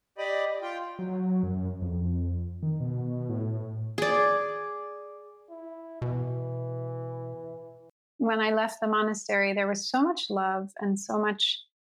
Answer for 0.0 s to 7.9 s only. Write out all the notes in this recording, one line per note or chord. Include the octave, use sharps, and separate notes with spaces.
G4 D5 D#5 B5
F4 G5
F#3
F#2
F2
D#3
B2
A2
G#4 D5
E4
B2 E3